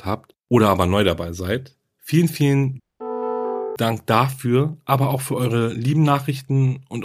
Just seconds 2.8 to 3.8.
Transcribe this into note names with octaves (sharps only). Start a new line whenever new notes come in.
B3 A4
A4
G4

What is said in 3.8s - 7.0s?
Dank dafür, aber auch für eure lieben Nachrichten und